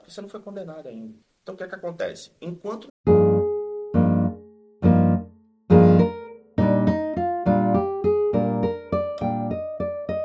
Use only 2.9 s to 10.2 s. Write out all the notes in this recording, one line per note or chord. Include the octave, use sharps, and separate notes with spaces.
G2 F3 A#3 D#4 G#4
G2 F3 A#3 D#4
G2 F3 A#3 D#4
G2 F3 A#3 D#4 G#4
A#4
A#2 G3 D4 D#4
D#4
F4
A#2 G3 D4 F4
G4
G#4
A#2 G3 D4 A#4
A#4
D5
A#2 G3 D4 G5
D#5
D5
D#5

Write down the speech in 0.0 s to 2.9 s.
Porque você não foi condenado ainda. Então, o que é que acontece? Enquanto